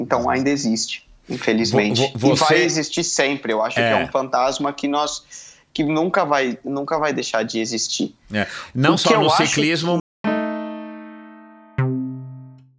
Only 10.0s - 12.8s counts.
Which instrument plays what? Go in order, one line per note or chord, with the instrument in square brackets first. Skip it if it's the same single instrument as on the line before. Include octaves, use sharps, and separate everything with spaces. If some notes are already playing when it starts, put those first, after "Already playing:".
[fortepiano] A3 D#4
[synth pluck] C3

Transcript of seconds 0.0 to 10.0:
Então ainda existe infelizmente. Você... E vai existir sempre. Eu acho é. que é um fantasma que nós que nunca vai, nunca vai deixar de existir. É. Não só no ciclismo, que...